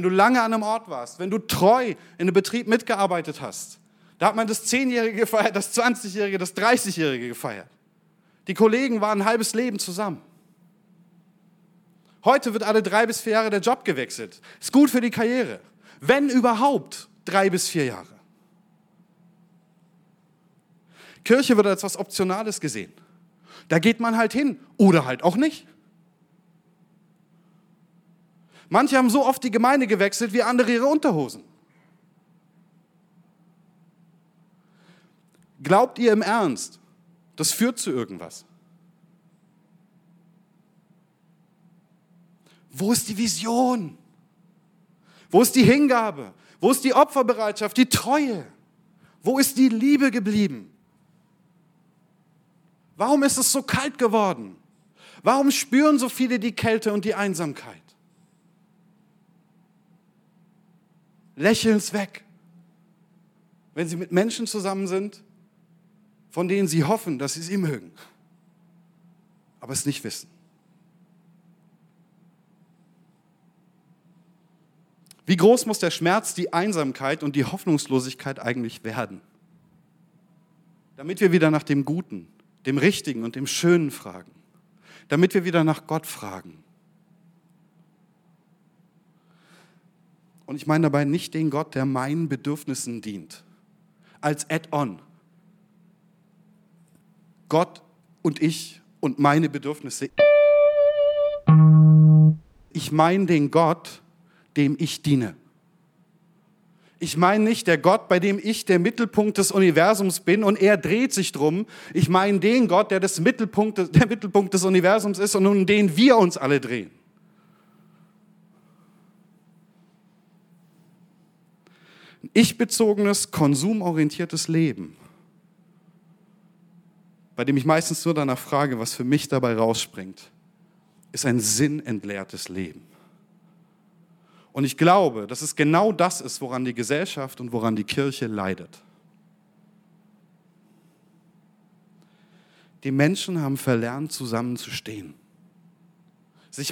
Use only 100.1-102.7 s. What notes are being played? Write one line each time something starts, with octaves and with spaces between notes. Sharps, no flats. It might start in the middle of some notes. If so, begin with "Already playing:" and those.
D5
D#3